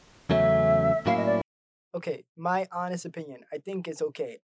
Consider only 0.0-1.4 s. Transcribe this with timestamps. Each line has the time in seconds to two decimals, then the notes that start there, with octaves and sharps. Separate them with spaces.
0.30 E2 C#3 F#3 A3 C#4 E5
1.06 A2 F#3 A#3 C#4 E4 F5
1.17 D#5
1.25 D5